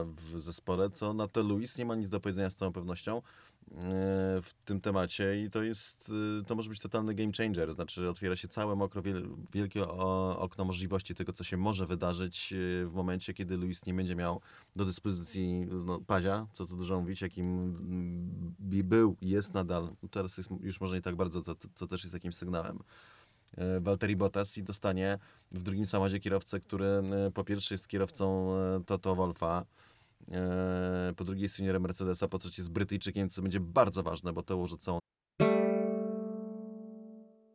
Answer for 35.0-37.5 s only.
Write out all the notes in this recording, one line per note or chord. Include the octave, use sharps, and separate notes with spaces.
G3 A3